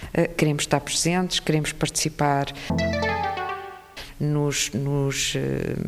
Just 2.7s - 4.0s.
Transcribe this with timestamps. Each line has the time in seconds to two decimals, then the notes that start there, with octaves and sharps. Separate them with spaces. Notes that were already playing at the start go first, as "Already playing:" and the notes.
Already playing: F2 C3 E3 A3
2.78 E5
2.93 D5
3.02 A4
3.09 G#4
3.23 G4
3.37 F#4
3.49 G4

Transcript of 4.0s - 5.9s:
nos, nos,